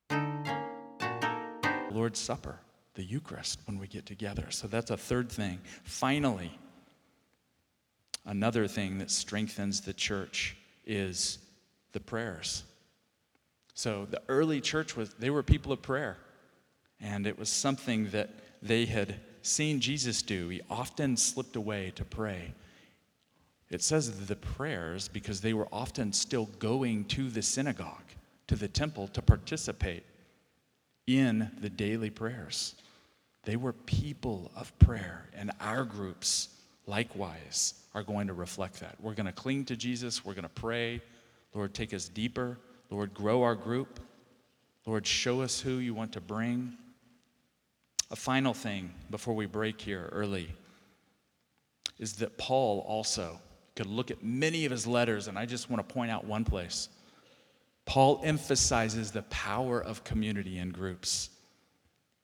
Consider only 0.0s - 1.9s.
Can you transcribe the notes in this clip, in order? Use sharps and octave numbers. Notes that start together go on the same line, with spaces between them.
D3 D#4 A4
A#3 C#4 F5
A#2 F#4 A5
A#3 D#4 A4 A#4
B3 D4 D#4 F#4 G4 C5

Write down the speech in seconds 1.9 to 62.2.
Lord's Supper, the Eucharist, when we get together. So that's a third thing. Finally, another thing that strengthens the church is the prayers. So the early church was, they were people of prayer. And it was something that they had seen Jesus do. He often slipped away to pray. It says the prayers because they were often still going to the synagogue, to the temple to participate in the daily prayers. They were people of prayer, and our groups, likewise, are going to reflect that. We're going to cling to Jesus, we're going to pray. Lord, take us deeper. Lord, grow our group. Lord, show us who you want to bring. A final thing before we break here early is that Paul also could look at many of his letters, and I just want to point out one place. Paul emphasizes the power of community in groups.